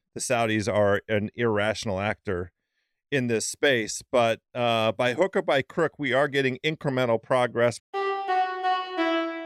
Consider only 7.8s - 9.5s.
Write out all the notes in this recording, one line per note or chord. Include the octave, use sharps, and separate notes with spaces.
G4
F#4
F#4
E4